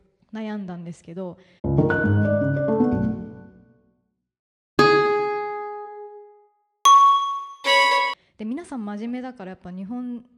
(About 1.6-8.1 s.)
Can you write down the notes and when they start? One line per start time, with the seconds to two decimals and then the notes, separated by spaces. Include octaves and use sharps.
1.64 C#2
1.78 D#3
1.90 F#6
2.04 G#2
2.25 D5
2.41 C#3
2.56 D5
2.68 A3
2.80 B3
2.92 B1
4.79 G#4
6.85 C#6
7.64 C#5 B5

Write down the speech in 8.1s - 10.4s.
で皆さん真面目だからやっぱ日本